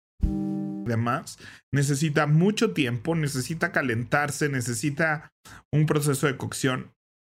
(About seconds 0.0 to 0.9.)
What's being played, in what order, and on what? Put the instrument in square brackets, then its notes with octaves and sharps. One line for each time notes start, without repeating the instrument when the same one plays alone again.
[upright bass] D3 [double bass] G3 [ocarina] D#4